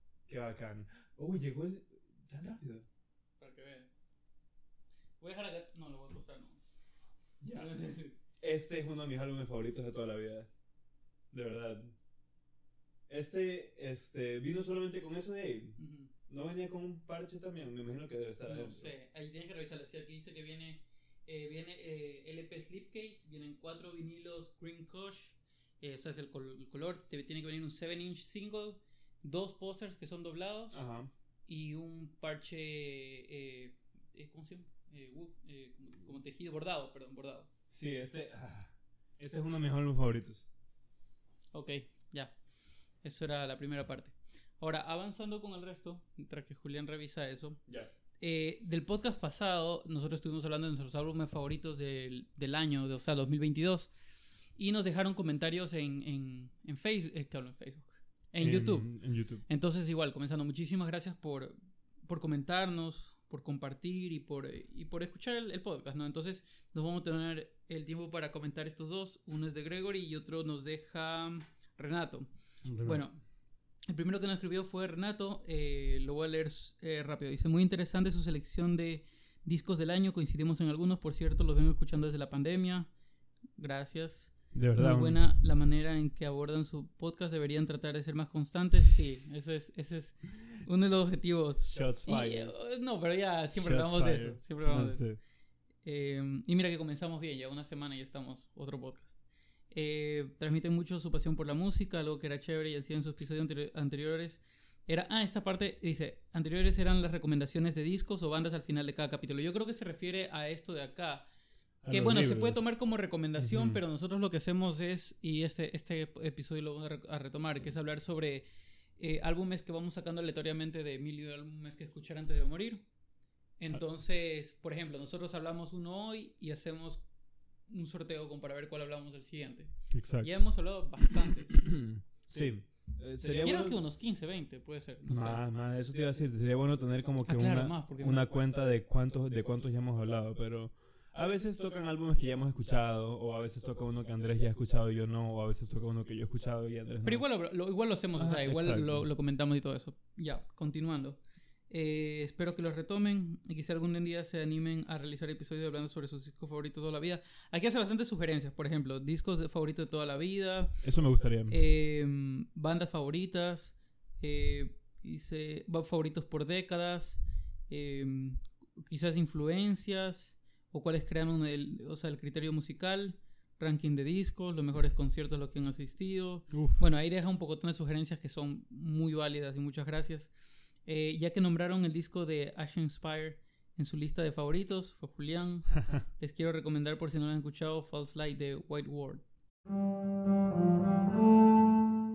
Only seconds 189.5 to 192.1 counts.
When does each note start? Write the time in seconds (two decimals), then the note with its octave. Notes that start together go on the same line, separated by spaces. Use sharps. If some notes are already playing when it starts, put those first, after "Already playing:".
189.68 G3
190.25 G3
190.54 F3
190.82 G3
191.11 A3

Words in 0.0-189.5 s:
qué bacán. Uy, llegó el... tan rápido. Para que veas. Voy a dejar acá... No, lo voy a postar, no. Ya. Este es uno de mis álbumes favoritos de toda la vida. De verdad. Este, este, vino solamente con eso de ahí. Ujú. No venía con un parche también. Me imagino que debe estar No adentro. sé, ahí tienes que revisarlo. Sí, aquí dice que viene, eh, viene eh, LP Slipcase, vienen cuatro vinilos Green Kush, eh, o sea, es el, col- el color. Te tiene que venir un 7-inch single, dos posters que son doblados Ajá. y un parche, eh, eh, ¿cómo se llama? Eh, eh, como, como tejido, bordado, perdón, bordado. Sí, este. ah, este es uno de mis álbumes favoritos. Ok, ya. Eso era la primera parte. Ahora, avanzando con el resto, mientras que Julián revisa eso, Ya. Eh, del podcast pasado, nosotros estuvimos hablando de nuestros álbumes favoritos del, del año, de, o sea, 2022. Y nos dejaron comentarios en, en, en Facebook, eh, hablo en Facebook, en, YouTube. En YouTube. Entonces, igual, comenzando, muchísimas gracias por, por comentarnos, por compartir y por, y por escuchar el, el podcast, ¿no? Entonces, nos vamos a tener el tiempo para comentar estos dos. Uno es de Gregory y otro nos deja Renato. Bueno, el primero que nos escribió fue Renato. eh, lo voy a leer eh, rápido. Dice: Muy interesante su selección de discos del año. Coincidimos en algunos, por cierto, los vengo escuchando desde la pandemia. Gracias. de verdad. Muy buena la manera en que abordan su podcast. Deberían tratar de ser más constantes. Sí, ese es, ese es uno de los objetivos. Shots fired. eh, no, pero ya siempre hablamos de eso. Siempre hablamos de eso. sé. Eh, y mira que comenzamos bien, ya una semana y ya estamos, otro podcast. Eh, transmiten mucho su pasión por la música, algo que era chévere y hacía en sus episodios anteri- anteriores. Era, ah, esta parte dice, anteriores eran las recomendaciones de discos o bandas al final de cada capítulo. Yo creo que se refiere a esto de acá. A Que bueno, se puede tomar como recomendación, pero nosotros lo que hacemos es, y este, este episodio lo vamos a, re- a retomar, que es hablar sobre eh, álbumes que vamos sacando aleatoriamente de mil y álbumes que escuchar antes de morir. Entonces, por ejemplo, nosotros hablamos uno hoy y hacemos un sorteo como para ver cuál hablamos el siguiente. Exacto. Ya hemos hablado bastantes. Sí. Eh, sería Quiero bueno- que unos 15, 20, puede ser. No sé. Más, más, eso te iba a decir. Sería bueno tener como que Ah, claro, una, más, una cuenta de cuántos, de cuántos ya hemos hablado, pero a veces tocan álbumes que ya hemos escuchado, o a veces toca uno que Andrés ya ha escuchado y yo no, o a veces toca uno que yo he escuchado y Andrés no. Pero igual lo, lo- igual lo hacemos, o sea, igual exacto. lo, lo comentamos y todo eso. Ya, continuando. Eh, espero que los retomen y quizá algún día se animen a realizar episodios hablando sobre sus discos favoritos de toda la vida. Aquí hace bastantes sugerencias, por ejemplo, discos de- favoritos de toda la vida, Eso me gustaría. eh, bandas favoritas, eh, dice ba- favoritos por décadas, eh, quizás influencias o cuáles crearon el, o sea, el criterio musical, ranking de discos, los mejores conciertos a los que han asistido. Uf. Bueno, ahí deja un poco de sugerencias que son muy válidas y muchas gracias. Eh, ya que nombraron el disco de Ashen Spire en su lista de favoritos, fue Julián. Les quiero recomendar, por si no lo han escuchado, False Light de White Ward